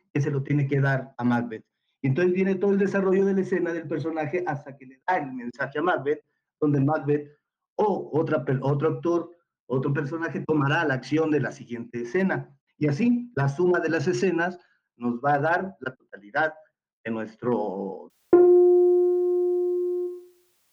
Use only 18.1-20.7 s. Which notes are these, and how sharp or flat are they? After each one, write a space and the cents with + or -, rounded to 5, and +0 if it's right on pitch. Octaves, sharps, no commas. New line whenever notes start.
F4 +35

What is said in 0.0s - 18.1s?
que se lo tiene que dar a Macbeth. Y entonces viene todo el desarrollo de la escena del personaje hasta que le da el mensaje a Macbeth, donde Macbeth o otra, otro actor, otro personaje tomará la acción de la siguiente escena. Y así, la suma de las escenas nos va a dar la totalidad de nuestro,